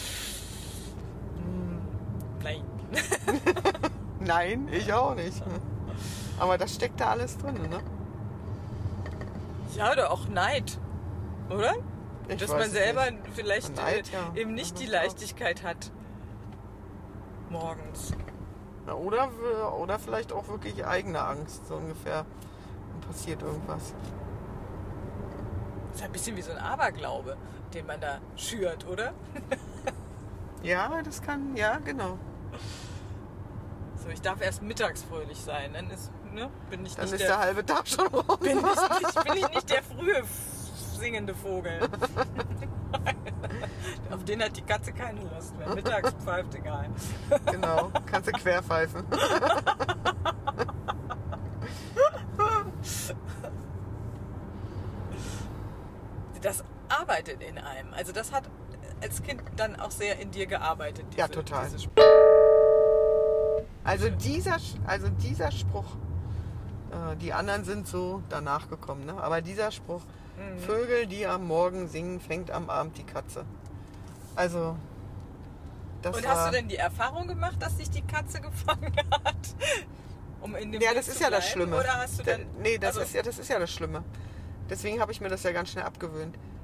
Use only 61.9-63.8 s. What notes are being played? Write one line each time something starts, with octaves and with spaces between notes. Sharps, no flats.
A4 D5 D#5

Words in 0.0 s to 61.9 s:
Nein. Nein, ich auch nicht. Aber das steckt da alles drin, ne? Ja, oder auch Neid. Oder? Ich Dass man selber nicht. vielleicht Neid, äh, ja. eben nicht die. Leichtigkeit hat. Morgens. Ja, Oder, oder vielleicht auch wirklich eigene Angst, so ungefähr. Dann passiert irgendwas. Das ist ein bisschen wie so ein Aberglaube, den man da schürt, oder? Ja, das kann, ja, genau. So, ich darf erst mittags fröhlich sein. Dann ist, ne, bin ich Dann nicht ist der, der halbe Tag schon rum. bin ich nicht, bin ich nicht der frühe singende Vogel. Auf den hat die Katze keine Lust. Wer mittags pfeift, egal. Genau, kannst du querpfeifen. Das arbeitet in einem. Also das hat als Kind dann auch sehr in dir gearbeitet. Ja, diese- total. diese.